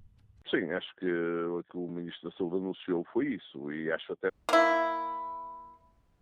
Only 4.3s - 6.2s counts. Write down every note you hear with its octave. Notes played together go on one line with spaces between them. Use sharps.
A#3 E4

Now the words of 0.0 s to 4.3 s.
Sim, acho que o que o Ministro da Saúde anunciou foi isso e acho até